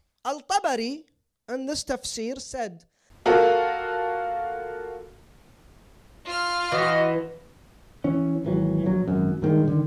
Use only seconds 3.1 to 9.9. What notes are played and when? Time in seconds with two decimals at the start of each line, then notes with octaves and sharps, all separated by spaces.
3.26 A#3 F4 F#4 A4 A#4
6.25 F4 F6
6.72 E3 F#4 D#5
8.04 E3 C#4
8.44 G#1 E3 F#3
8.86 A#1 F#3
9.08 G#1 F#2
9.42 G2 A#2 D#3 G#3
9.66 D3 D#3